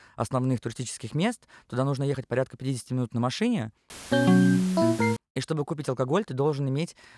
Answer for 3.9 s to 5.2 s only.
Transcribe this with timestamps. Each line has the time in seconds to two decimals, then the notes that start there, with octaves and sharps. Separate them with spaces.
4.12 B2 C#4 G6
4.27 F#3
4.77 A#2 E4
4.99 A2 A#4 C7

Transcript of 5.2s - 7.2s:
и чтобы купить алкоголь, ты должен иметь